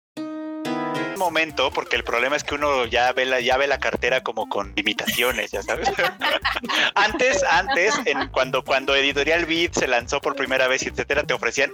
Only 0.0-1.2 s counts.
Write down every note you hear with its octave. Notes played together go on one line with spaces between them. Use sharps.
D#4
D#3 B3 E4 B4
E4 G#4 A#4 C5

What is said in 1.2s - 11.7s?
momento, porque el problema es que uno ya ve la, ya ve la cartera como con limitaciones, ya sabes. antes, antes, en cuando, cuando Editorial Beat se lanzó por primera vez, etcétera, te ofrecían